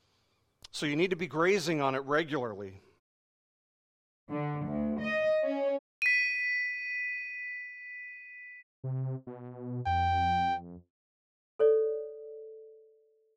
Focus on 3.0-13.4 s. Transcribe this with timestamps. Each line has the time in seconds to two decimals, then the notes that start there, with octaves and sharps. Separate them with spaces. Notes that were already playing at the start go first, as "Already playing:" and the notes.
4.31 D3
4.66 D2
5.00 D#5
5.43 C#4
6.02 B6 D#7
8.84 C3
9.27 B2
9.86 F2 G5
11.59 A4 C#5 D5